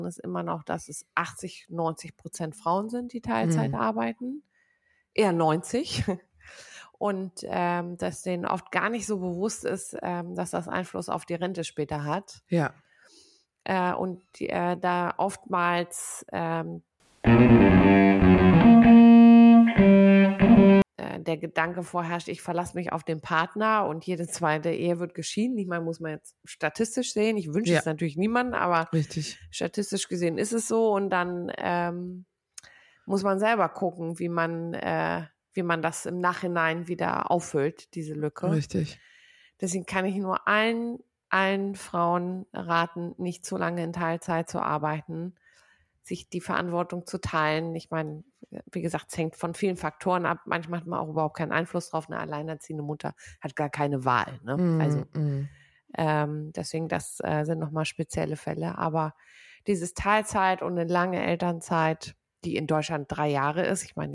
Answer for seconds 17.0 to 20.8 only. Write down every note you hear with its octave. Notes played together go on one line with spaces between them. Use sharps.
A#2
B2
A#2
G2
F#2
A#2
G2
F#2
F#2
E3
A#3
A#3
G3
G3
A#3
G3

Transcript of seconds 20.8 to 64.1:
äh, der Gedanke vorherrscht, ich verlasse mich auf den Partner und jede zweite Ehe wird geschieden. Ich meine, muss man jetzt statistisch sehen. Ich wünsche Ja. es natürlich niemandem, aber Richtig. statistisch gesehen ist es so und dann ähm, muss man selber gucken, wie man, äh, wie man das im Nachhinein wieder auffüllt, diese Lücke. Richtig. Deswegen kann ich nur allen, allen Frauen raten, nicht zu lange in Teilzeit zu arbeiten, sich die Verantwortung zu teilen. Ich meine, wie gesagt, es hängt von vielen Faktoren ab. Manchmal hat man auch überhaupt keinen Einfluss drauf. Eine alleinerziehende Mutter hat gar keine Wahl. Ne? Mm, Also mm. ähm, deswegen, das äh, sind nochmal spezielle Fälle. Aber dieses Teilzeit und eine lange Elternzeit, die in Deutschland drei Jahre ist, ich meine,